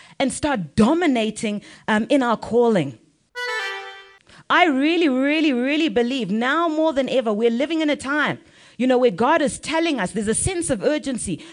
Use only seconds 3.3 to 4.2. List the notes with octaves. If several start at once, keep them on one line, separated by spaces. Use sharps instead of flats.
B4
A4
G4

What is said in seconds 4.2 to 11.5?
I really, really, really believe now more than ever we're living in a time, you know, where God is telling us there's a sense of urgency.